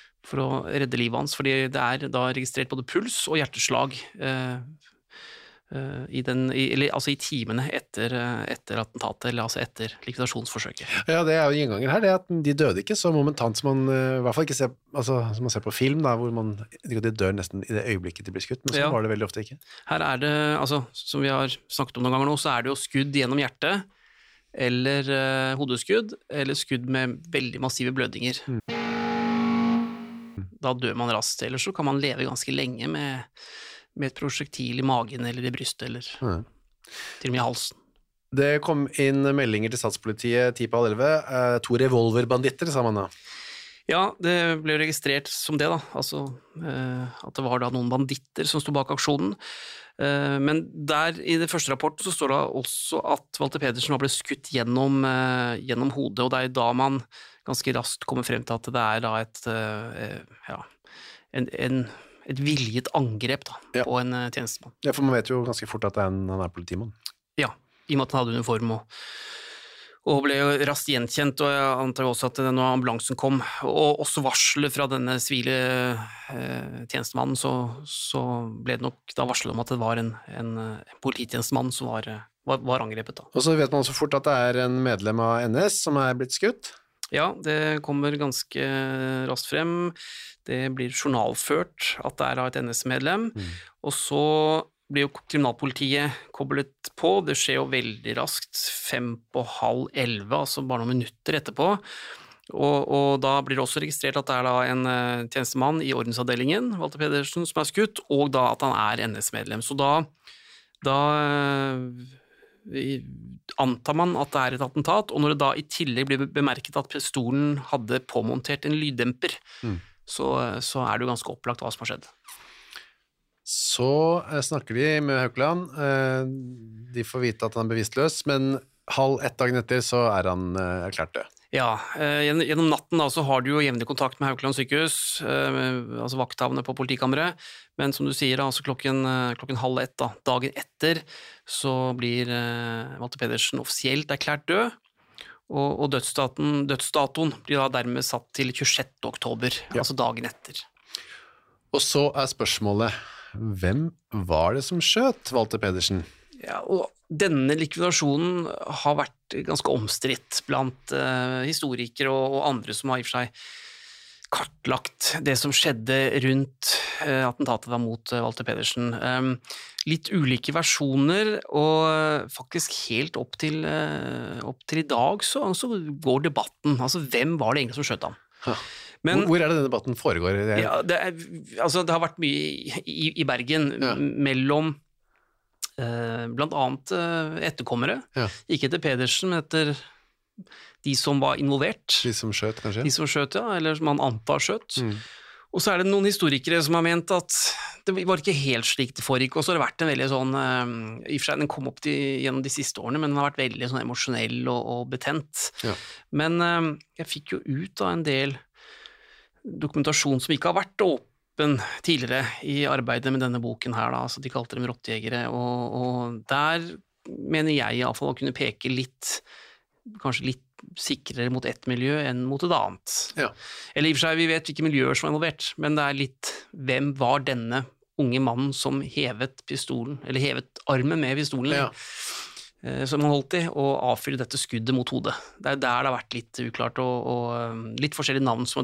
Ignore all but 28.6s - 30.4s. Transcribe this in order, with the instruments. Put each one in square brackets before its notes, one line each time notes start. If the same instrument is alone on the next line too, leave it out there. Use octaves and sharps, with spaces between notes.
[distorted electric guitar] A#3 G#4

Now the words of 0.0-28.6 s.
for å redde livet hans, fordi det er da registrert både puls og hjerteslag eh, eh, i, den, i, eller, altså i timene etter, eh, etter attentatet, eller altså etter likvidasjonsforsøket. Ja, det er jo inngangen her, det at de døde ikke så momentant som man eh, i hvert fall ikke ser, altså, som man ser på film, da, hvor man, de dør nesten i det øyeblikket de blir skutt, men sånn Ja. var det veldig ofte ikke. Her er det, altså, som vi har snakket om noen ganger nå, så er det jo skudd gjennom hjertet, eller uh, hodeskudd, eller skudd med veldig massive blødninger.